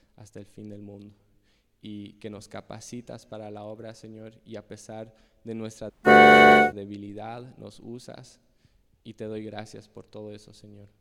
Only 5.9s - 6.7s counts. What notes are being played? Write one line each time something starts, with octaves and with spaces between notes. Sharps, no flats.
D2 G2 A3 F#4 F#5